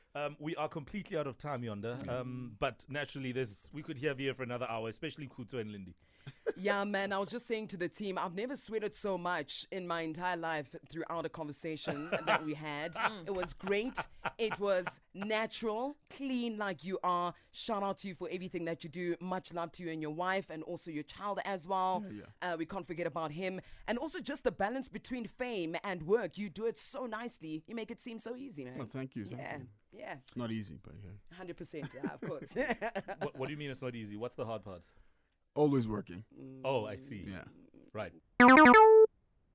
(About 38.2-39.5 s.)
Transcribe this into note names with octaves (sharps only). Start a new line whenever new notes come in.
B3
C4
D#4
B3
A4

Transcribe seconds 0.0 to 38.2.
Um, we are completely out of time Yonda, um, but naturally, there's we could have here for another hour, especially Khutso and Lindy. Yeah, man, I was just saying to the team, I've never sweated so much in my entire life throughout a conversation that we had. It was great. It was natural, clean like you are. Shout out to you for everything that you do. Much love to you and your wife and also your child as well. Uh, we can't forget about him. And also just the balance between fame and work. You do it so nicely. You make it seem so easy, man. Oh, thank you. Thank yeah, you. Yeah. Not easy, but yeah, 100%. Yeah, of course. what, what do you mean it's not easy? What's the hard part? always working. Oh, I see. Yeah. Right.